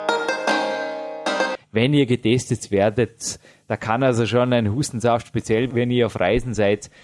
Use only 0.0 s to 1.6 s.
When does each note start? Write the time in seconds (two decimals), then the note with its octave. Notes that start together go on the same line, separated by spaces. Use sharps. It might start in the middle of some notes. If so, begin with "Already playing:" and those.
Already playing: D#3 G#3
0.09 A#4
0.28 C5
0.47 D#3 A#3 C#4 C5
1.26 G3 C4 D#4 A#4
1.40 C5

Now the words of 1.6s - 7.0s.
Wenn ihr getestet werdet, da kann also schon ein Hustensaft, speziell wenn ihr auf Reisen seid,